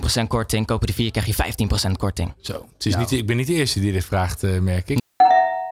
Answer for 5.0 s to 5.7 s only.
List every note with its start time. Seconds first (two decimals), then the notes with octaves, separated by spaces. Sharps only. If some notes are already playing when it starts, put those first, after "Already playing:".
5.20 F#5
5.25 A#5
5.30 E5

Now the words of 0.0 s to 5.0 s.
10% korting. Koop je er vier, krijg je 15% korting. Zo. Het is niet, ik ben niet de eerste die dit vraagt, eh, merk ik.